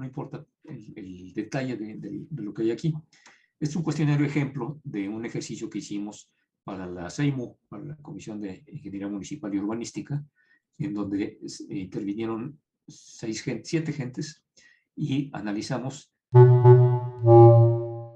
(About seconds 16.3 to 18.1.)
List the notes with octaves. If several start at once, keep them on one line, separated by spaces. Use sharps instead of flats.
B2
B2
A#2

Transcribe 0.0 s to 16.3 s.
importa el, el detalle de, de, de, lo que hay aquí. Este es un cuestionario ejemplo de un ejercicio que hicimos para la CEIMU, para la Comisión de Ingeniería Municipal y Urbanística, en donde intervinieron seis, siete gentes y analizamos